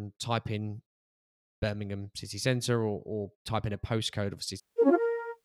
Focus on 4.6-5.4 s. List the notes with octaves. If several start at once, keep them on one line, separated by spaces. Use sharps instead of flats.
A#4
C#4
F4
A#4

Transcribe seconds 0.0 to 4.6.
and type in Birmingham city centre or, or type in a postcode of a city